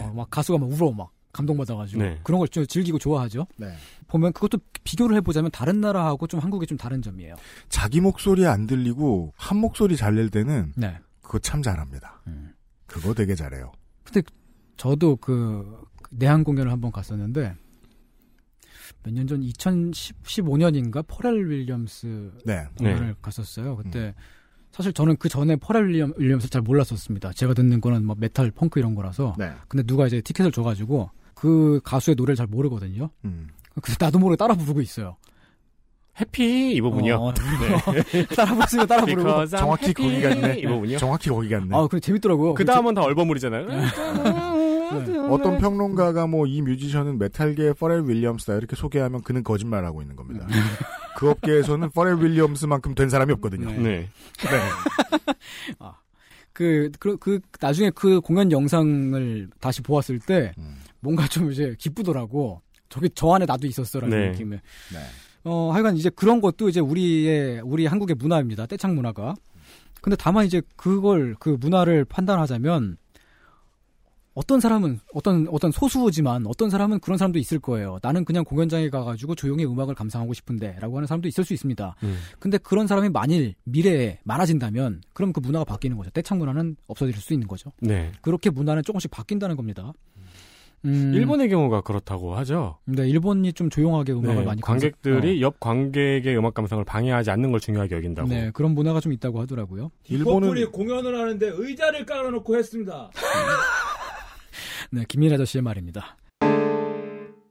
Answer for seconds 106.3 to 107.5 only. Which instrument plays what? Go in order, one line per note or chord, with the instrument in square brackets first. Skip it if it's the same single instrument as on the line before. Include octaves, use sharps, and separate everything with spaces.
[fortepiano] D3 G#3 A3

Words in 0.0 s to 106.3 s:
어, 막 가수가 막 울어 막 감동받아가지고 네. 그런 걸 좀 즐기고 좋아하죠. 네. 보면 그것도 비교를 해보자면 다른 나라하고 좀 한국이 좀 다른 점이에요. 자기 목소리 안 들리고 한 목소리 잘 낼 때는 네. 그거 참 잘합니다. 그거 되게 잘해요. 근데 저도 그 내한 공연을 한번 갔었는데 몇 년 전 2015년인가 퍼렐 윌리엄스 네. 공연을 네. 갔었어요. 그때 사실 저는 그 전에 퍼렐 윌리엄, 윌리엄스 잘 몰랐었습니다. 제가 듣는 거는 뭐 메탈, 펑크 이런 거라서. 네. 근데 누가 이제 티켓을 줘가지고 그 가수의 노래를 잘 모르거든요. 음. 그래서 나도 모르게 따라 부르고 있어요. Happy 이 부분이요. 어, 네. 따라 부르면 따라 부르고 정확히. 거기 같네. 이 부분이요. 정확히 거기 같네. 아, 그래 재밌더라고요. 그 다음은 다 얼버무리잖아요. 어떤 평론가가 뭐 이 뮤지션은 메탈계의 퍼렐 윌리엄스다 이렇게 소개하면 그는 거짓말하고 있는 겁니다. 그 업계에서는 퍼렐 윌리엄스만큼 된 사람이 없거든요. 네. 그, 그, 그, 나중에 그 공연 영상을 다시 보았을 때, 음. 뭔가 좀 이제 기쁘더라고. 저기, 저 안에 나도 있었어라는 네. 느낌에. 어, 하여간 이제 그런 것도 이제 우리의, 우리 한국의 문화입니다. 떼창 문화가. 근데 다만 이제 그걸, 그 문화를 판단하자면, 어떤 사람은, 어떤, 어떤 소수지만, 어떤 사람은 그런 사람도 있을 거예요. 나는 그냥 공연장에 가가지고 조용히 음악을 감상하고 싶은데, 라고 하는 사람도 있을 수 있습니다. 음. 근데 그런 사람이 만일 미래에 많아진다면, 그럼 그 문화가 바뀌는 거죠. 떼창 문화는 없어질 수 있는 거죠. 네. 그렇게 문화는 조금씩 바뀐다는 겁니다. 음, 일본의 경우가 그렇다고 하죠. 네, 일본이 좀 조용하게 음악을 네, 많이 관객들이 감상- 옆 관객의 음악 감상을 방해하지 않는 걸 중요하게 어, 여긴다고. 네, 그런 문화가 좀 있다고 하더라고요. 딥 퍼플이 공연을 하는데 의자를 깔아놓고 했습니다. 네, 김민 아저씨의 말입니다.